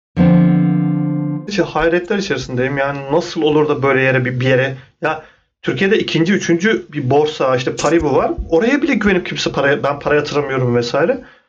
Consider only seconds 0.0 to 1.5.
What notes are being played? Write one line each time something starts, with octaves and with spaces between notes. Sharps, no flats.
D3 F3 B3 C4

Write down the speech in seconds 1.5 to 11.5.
içi hayretler içerisindeyim. Yani nasıl olur da böyle yere bir, bir yere ya Türkiye'de ikinci, üçüncü bir borsa işte Paribu var. Oraya bile güvenip kimse paraya ben para yatıramıyorum vesaire.